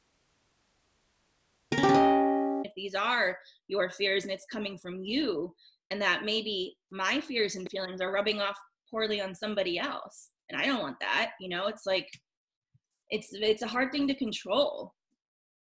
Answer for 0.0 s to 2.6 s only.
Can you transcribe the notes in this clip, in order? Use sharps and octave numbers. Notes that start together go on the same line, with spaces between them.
A#4
C#4
G4
C#4
D#5